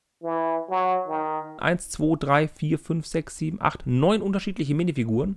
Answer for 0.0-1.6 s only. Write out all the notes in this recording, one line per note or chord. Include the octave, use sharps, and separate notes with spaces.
E3
F#3
D#3